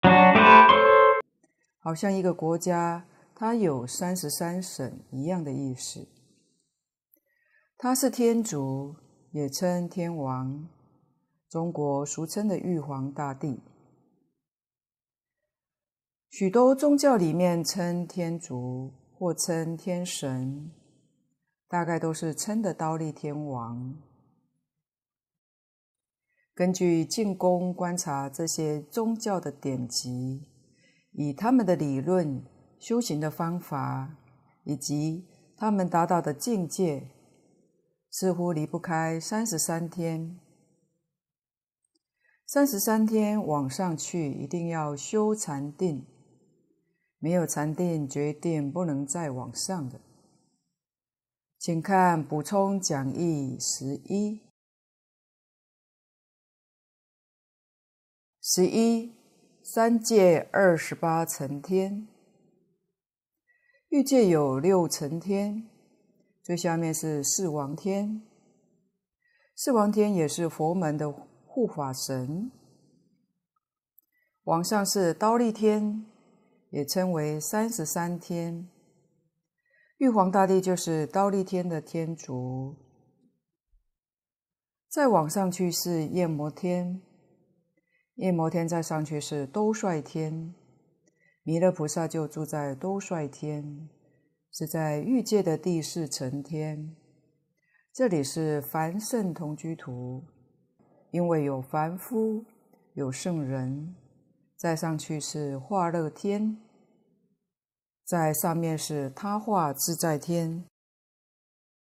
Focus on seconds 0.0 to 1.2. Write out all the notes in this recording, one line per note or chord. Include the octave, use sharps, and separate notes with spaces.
F#3 D4 F#4
A3 G4 A4 B4 C5
A4 C5 C#5 C6